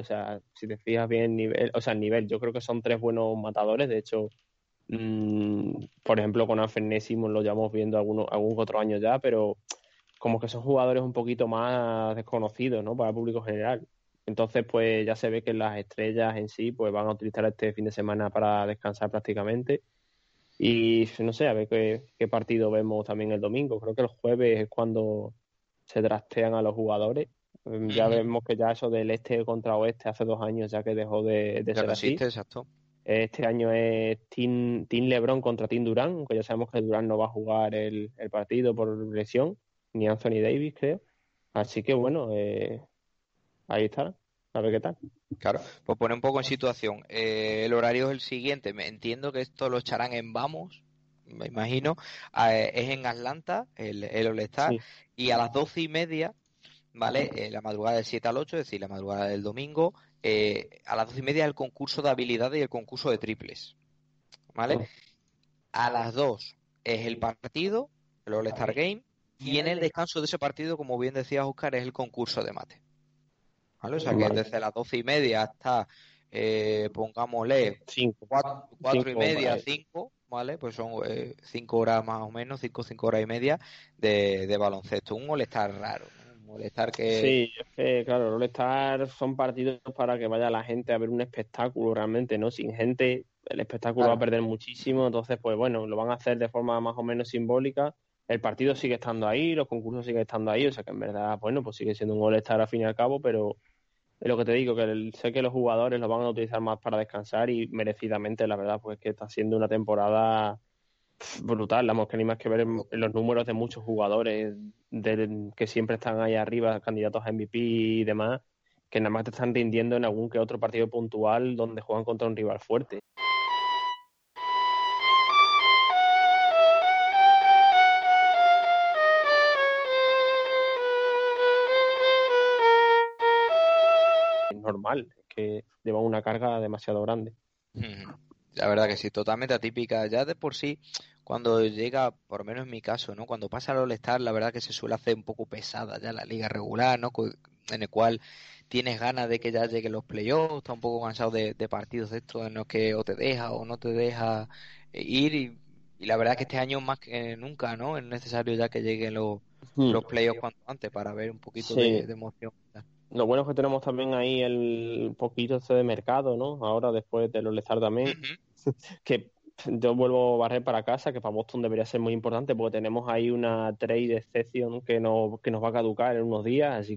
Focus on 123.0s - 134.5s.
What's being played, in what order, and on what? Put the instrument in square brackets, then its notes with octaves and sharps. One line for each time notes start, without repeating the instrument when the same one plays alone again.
[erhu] C6
B5
B5
C6
D6
C6
F#5
E5
F#5
G5
G5
F#5
F#5
F5
F5
D#5
D5
C#5
C5
C5
B4
B4
C5
C5
B4
A#4
A#4
E5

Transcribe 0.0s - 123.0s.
O sea, si te fijas bien, nivel, o sea, el nivel, yo creo que son tres buenos matadores. De hecho, mmm, por ejemplo, con Anferni Simmons lo llevamos viendo algunos, algún otro año ya, pero como que son jugadores un poquito más desconocidos, ¿no? Para el público general. Entonces, pues ya se ve que las estrellas en sí, pues van a utilizar este fin de semana para descansar prácticamente. Y no sé, a ver qué, partido vemos también el domingo. Creo que el jueves es cuando se trastean a los jugadores. Mm, ya vemos que ya eso del este contra oeste hace dos años ya que dejó de, ser así. exacto. Este año es Team, Team LeBron contra Team Durán, aunque ya sabemos que Durán no va a jugar el partido por lesión ni Anthony Davis, creo. Así que bueno, eh, ahí está. A ver qué tal. Claro, pues pone un poco en situación. Eh, el horario es el siguiente. Me entiendo que esto lo echarán en Vamos, me imagino. Eh, es en Atlanta, el, el All-Star. Y a las doce y media, ¿vale? la madrugada del 7 al 8, es decir, la madrugada del domingo. a las doce y media el concurso de habilidades y el concurso de triples. ¿Vale? A las dos es el partido, el All-Star Game Y en el descanso de ese partido, como bien decía Oscar, es el concurso de mate. ¿Vale? O sea que desde las doce y media hasta, eh, pongámosle, Cinco. cuatro, cuatro y media, vale. cinco, ¿vale? Pues son eh, cinco horas más o menos, cinco, cinco horas y media de, de baloncesto. Un molestar raro, ¿no? Un molestar que... Sí, es que, claro, el All-Star son partidos para que vaya la gente a ver un espectáculo realmente, ¿no? Sin gente, el espectáculo Claro. va a perder muchísimo, entonces, pues bueno, lo van a hacer de forma más o menos simbólica. El partido sigue estando ahí, los concursos siguen estando ahí, o sea que en verdad, bueno, pues sigue siendo un All-Star al fin y al cabo, pero es lo que te digo, que sé que los jugadores lo van a utilizar más para descansar y merecidamente, la verdad, pues que está siendo una temporada brutal. Vamos, que ni más que ver los números de muchos jugadores que siempre están ahí arriba, candidatos a MVP y demás, que nada más te están rindiendo en algún que otro partido puntual donde juegan contra un rival fuerte.